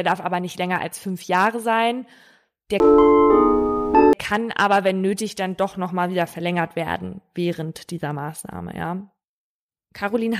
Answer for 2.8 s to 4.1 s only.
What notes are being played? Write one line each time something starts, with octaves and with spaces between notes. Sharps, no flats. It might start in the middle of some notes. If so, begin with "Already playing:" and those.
Already playing: D4 F4 A4
C6
B3 D#4 G#4
D4 F#4 A4 A5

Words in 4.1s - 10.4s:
kann aber, wenn nötig, dann doch nochmal wieder verlängert werden während dieser Maßnahme, ja. Caroline